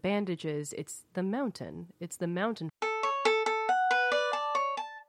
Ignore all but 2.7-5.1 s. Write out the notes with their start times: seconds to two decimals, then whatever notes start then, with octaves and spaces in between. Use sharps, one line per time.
2.82 A4
3.03 C#5
3.25 A4
3.46 A4
3.69 F#5
3.91 B4
4.12 D5
4.33 A5
4.55 C#5
4.77 A5